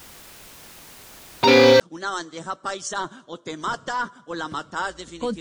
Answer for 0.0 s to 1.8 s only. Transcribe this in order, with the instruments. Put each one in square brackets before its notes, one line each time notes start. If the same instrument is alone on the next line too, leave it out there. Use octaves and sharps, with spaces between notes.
[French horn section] B3 C#4 G4 [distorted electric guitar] C5 A#5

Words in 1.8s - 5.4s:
Una bandeja paisa o te mata o la matas definitivamente.